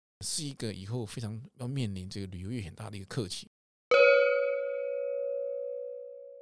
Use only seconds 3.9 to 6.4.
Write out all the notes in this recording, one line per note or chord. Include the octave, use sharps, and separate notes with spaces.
B4 C#5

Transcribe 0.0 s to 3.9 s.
是一个以后非常要面临这个旅游业很大的一个课题。